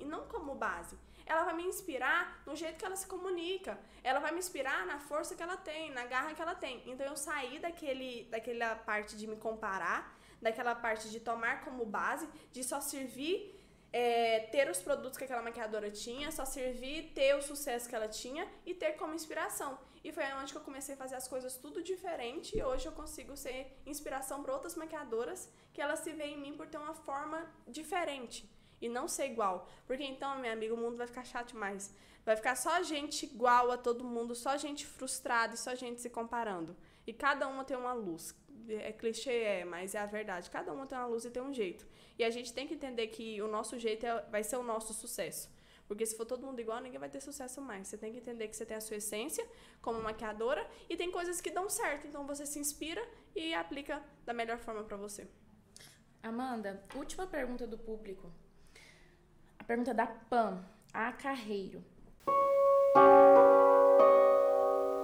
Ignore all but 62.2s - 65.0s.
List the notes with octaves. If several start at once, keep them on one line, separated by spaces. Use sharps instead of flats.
C#5
C#4 G4 F#5
B4
D#5 C#6